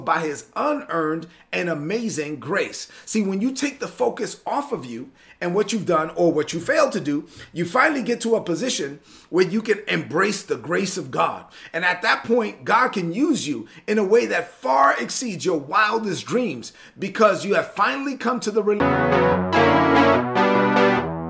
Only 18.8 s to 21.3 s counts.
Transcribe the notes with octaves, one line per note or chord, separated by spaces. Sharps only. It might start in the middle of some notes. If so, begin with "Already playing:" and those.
Already playing: E2 C#3 F#3 B3
E2
C#3 F#3 B3
F#2
D3 A#3 C#4 E4
F#2
D3 A#3 C#4 E4
B2
G3 B3 D4
B2
G3 B3 D4
E2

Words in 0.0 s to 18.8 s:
by His unearned and amazing grace. See, when you take the focus off of you and what you've done or what you failed to do, you finally get to a position where you can embrace the grace of God. And at that point, God can use you in a way that far exceeds your wildest dreams because you have finally come to the